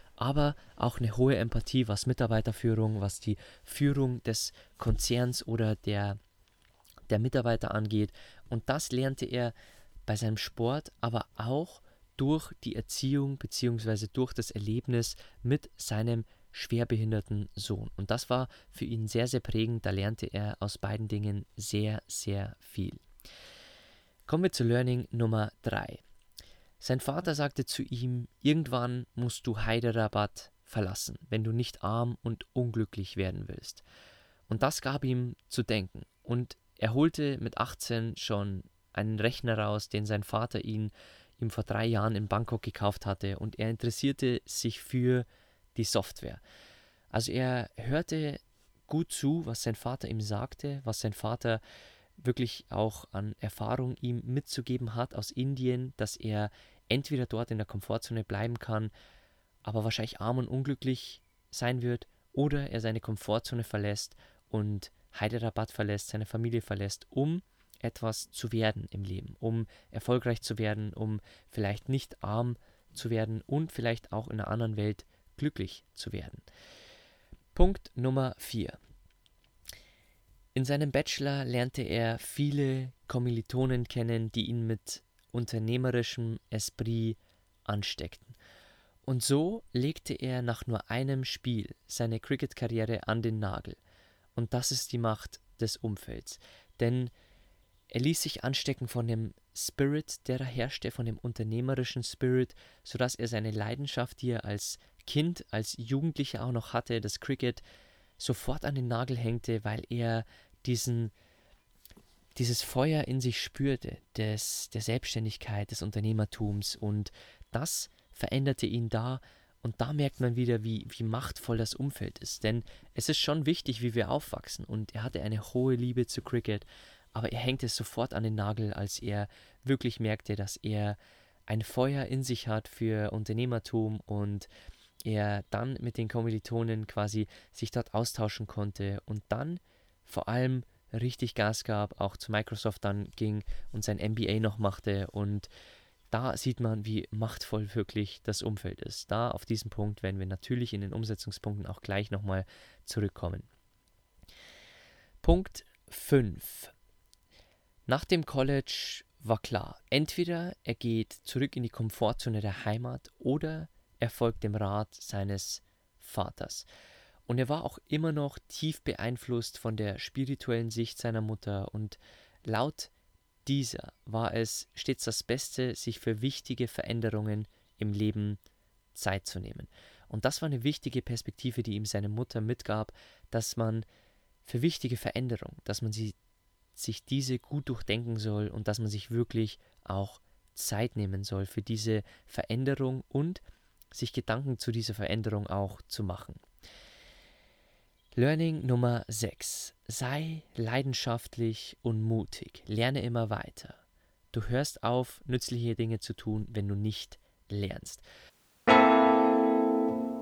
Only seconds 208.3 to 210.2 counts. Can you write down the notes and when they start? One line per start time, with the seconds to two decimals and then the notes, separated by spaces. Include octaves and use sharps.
208.68 A#3 C4 E4 A4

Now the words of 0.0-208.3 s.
aber auch eine hohe Empathie, was Mitarbeiterführung, was die Führung des Konzerns oder der, der Mitarbeiter angeht. Und das lernte er bei seinem Sport, aber auch durch die Erziehung bzw. durch das Erlebnis mit seinem schwerbehinderten Sohn. Und das war für ihn sehr, sehr prägend. Da lernte er aus beiden Dingen sehr, sehr viel. Kommen wir zu Learning Nummer 3. Sein Vater sagte zu ihm, irgendwann musst du Hyderabad verlassen, wenn du nicht arm und unglücklich werden willst. Und das gab ihm zu denken. Und er holte mit 18 schon einen Rechner raus, den sein Vater ihn ihm vor drei Jahren in Bangkok gekauft hatte. Und er interessierte sich für die Software. Also er hörte gut zu, was sein Vater ihm sagte, was sein Vater wirklich auch an Erfahrung ihm mitzugeben hat aus Indien, dass er entweder dort in der Komfortzone bleiben kann, aber wahrscheinlich arm und unglücklich sein wird, oder er seine Komfortzone verlässt und Hyderabad verlässt, seine Familie verlässt, um etwas zu werden im Leben, um erfolgreich zu werden, um vielleicht nicht arm zu werden und vielleicht auch in einer anderen Welt glücklich zu werden. Punkt Nummer 4. In seinem Bachelor lernte er viele Kommilitonen kennen, die ihn mit unternehmerischem Esprit ansteckten. Und so legte er nach nur einem Spiel seine Cricket-Karriere an den Nagel. Und das ist die Macht des Umfelds. Denn er ließ sich anstecken von dem Spirit, der da herrschte, von dem unternehmerischen Spirit, sodass er seine Leidenschaft, die er als Kind, als Jugendlicher auch noch hatte, das Cricket, sofort an den Nagel hängte, weil er diesen, dieses Feuer in sich spürte, des, der Selbstständigkeit, des Unternehmertums und das veränderte ihn da und da merkt man wieder, wie, wie machtvoll das Umfeld ist. Denn es ist schon wichtig, wie wir aufwachsen. Und er hatte eine hohe Liebe zu Cricket, aber er hängte es sofort an den Nagel, als er wirklich merkte, dass er ein Feuer in sich hat für Unternehmertum und er dann mit den Kommilitonen quasi sich dort austauschen konnte und dann vor allem richtig Gas gab, auch zu Microsoft dann ging und sein MBA noch machte und da sieht man, wie machtvoll wirklich das Umfeld ist. Da auf diesen Punkt werden wir natürlich in den Umsetzungspunkten auch gleich nochmal zurückkommen. Punkt 5. Nach dem College war klar, entweder er geht zurück in die Komfortzone der Heimat oder er folgt dem Rat seines Vaters. Und er war auch immer noch tief beeinflusst von der spirituellen Sicht seiner Mutter und laut dieser war es stets das Beste, sich für wichtige Veränderungen im Leben Zeit zu nehmen. Und das war eine wichtige Perspektive, die ihm seine Mutter mitgab, dass man für wichtige Veränderungen, dass man sie, sich diese gut durchdenken soll und dass man sich wirklich auch Zeit nehmen soll für diese Veränderung und sich Gedanken zu dieser Veränderung auch zu machen. Learning Nummer 6. Sei leidenschaftlich und mutig. Lerne immer weiter. Du hörst auf, nützliche Dinge zu tun, wenn du nicht lernst.